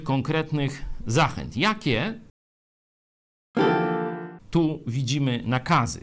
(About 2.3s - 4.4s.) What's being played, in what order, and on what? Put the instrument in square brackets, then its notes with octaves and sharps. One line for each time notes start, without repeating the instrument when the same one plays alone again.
[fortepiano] D3 E3 F3 [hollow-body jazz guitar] A#3 G4 A4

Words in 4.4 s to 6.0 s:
tu widzimy nakazy?